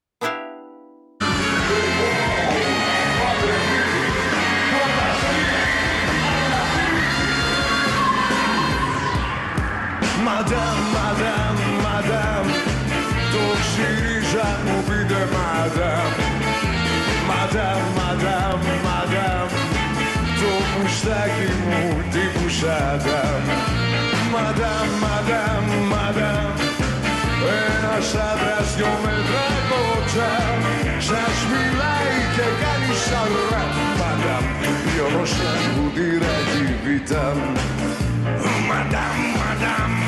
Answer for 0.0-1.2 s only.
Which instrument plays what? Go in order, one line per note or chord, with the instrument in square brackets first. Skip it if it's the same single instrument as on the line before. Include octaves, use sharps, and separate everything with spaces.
[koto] B3 D4 E4 G4 E5 F5